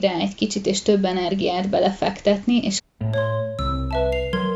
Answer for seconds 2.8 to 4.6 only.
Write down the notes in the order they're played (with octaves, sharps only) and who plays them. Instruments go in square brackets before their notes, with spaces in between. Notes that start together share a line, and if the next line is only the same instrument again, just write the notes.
[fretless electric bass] A2
[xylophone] C#5 C6
[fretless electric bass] C2 [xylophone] E6
[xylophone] B4 E5 A5
C7 F7
[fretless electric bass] F#3 [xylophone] A#4 C6 G#6